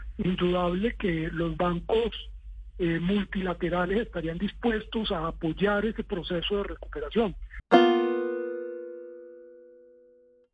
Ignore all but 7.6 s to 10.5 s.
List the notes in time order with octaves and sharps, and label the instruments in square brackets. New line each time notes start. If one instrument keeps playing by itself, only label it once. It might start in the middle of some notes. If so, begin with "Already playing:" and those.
[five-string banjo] A#3 B3 F4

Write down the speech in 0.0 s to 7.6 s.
indudable que los bancos eh, multilaterales estarían dispuestos a apoyar ese proceso de recuperación.